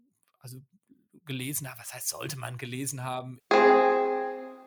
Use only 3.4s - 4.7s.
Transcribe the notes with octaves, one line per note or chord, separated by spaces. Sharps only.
C4 G#4